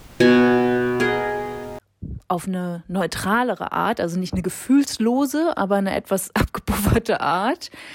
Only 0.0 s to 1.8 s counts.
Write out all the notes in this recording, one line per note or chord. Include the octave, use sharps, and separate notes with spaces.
B2 F#4 G#5
G#4 A#4 D#5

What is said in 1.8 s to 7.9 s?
auf eine neutralere Art, also nicht eine gefühlslose, aber eine etwas abgepufferte Art,